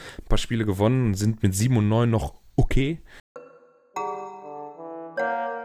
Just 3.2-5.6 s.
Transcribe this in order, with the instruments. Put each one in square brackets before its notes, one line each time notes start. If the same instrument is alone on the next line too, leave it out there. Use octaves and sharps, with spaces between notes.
[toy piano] B4
[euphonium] G3 [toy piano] G#4 F#5 A#5
[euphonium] D3
E3
[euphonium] A#3 [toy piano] C#5 F#5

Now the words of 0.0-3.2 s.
ein paar Spiele gewonnen und sind mit 7 und 9 noch okay.